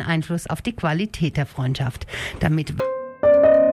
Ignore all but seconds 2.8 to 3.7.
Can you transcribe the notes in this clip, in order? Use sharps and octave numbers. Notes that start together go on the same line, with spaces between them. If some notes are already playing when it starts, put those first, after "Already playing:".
Already playing: C5
D5
D#5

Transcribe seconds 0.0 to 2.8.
Einfluss auf die Qualität der Freundschaft. Damit